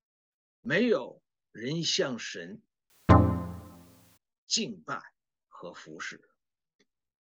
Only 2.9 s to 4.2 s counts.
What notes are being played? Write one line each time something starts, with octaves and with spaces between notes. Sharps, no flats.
F2 A2 F3 G#3 C4 D4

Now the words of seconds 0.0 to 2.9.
没有人向神